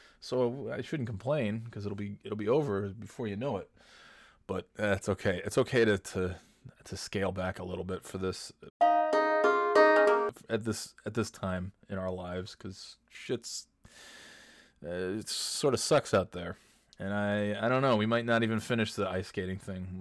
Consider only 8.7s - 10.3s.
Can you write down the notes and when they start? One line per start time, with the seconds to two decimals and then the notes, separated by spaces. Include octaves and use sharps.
8.81 D#4 F5
9.13 D#4 G#4
9.44 F4 G#4
9.75 D#4 G#4
9.96 C#4
10.07 A#3 G#4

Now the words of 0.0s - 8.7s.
So I shouldn't complain because it'll be it'll be over before you know it. But that's okay. It's okay to to to scale back a little bit for this